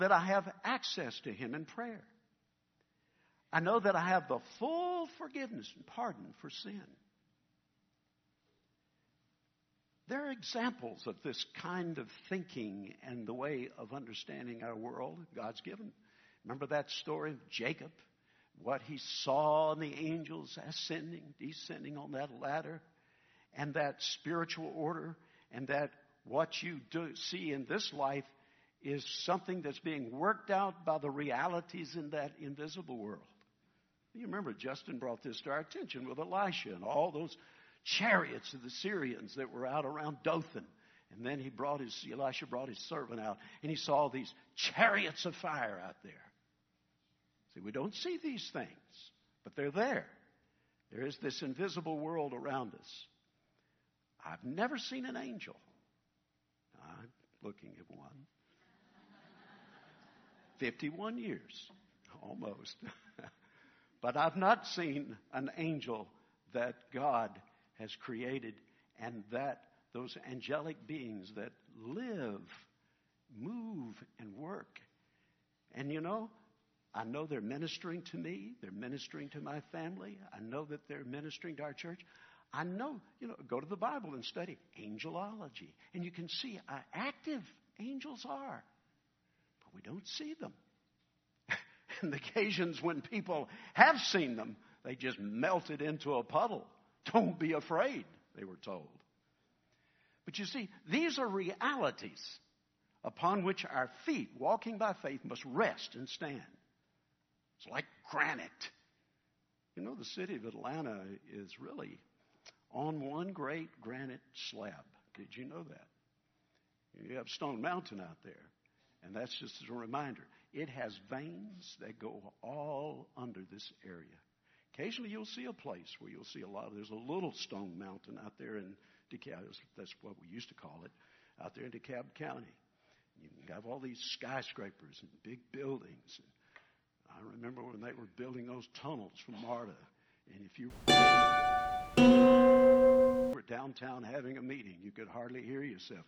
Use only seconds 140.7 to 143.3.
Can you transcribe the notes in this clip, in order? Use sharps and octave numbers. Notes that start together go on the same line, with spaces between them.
D5 F#5 D6
B3 C5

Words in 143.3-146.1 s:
were downtown having a meeting, you could hardly hear yourself